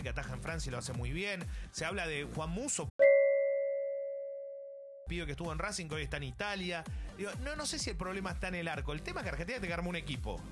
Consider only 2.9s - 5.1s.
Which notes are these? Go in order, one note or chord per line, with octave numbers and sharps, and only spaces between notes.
C#5 D#5 B6 C7